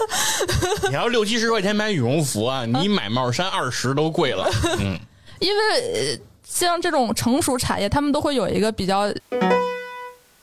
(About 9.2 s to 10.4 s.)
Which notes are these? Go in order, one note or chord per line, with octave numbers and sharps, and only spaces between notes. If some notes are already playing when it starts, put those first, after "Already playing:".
B3
F#3
B4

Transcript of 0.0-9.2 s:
你要六七十块钱买羽绒服啊，你买帽衫二十都贵了。嗯，因为。像这种成熟产业，他们都会有一个比较